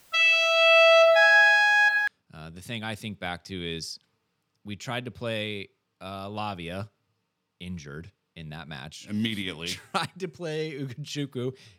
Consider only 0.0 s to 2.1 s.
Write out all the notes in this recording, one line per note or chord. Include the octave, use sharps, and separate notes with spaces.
E5
G#5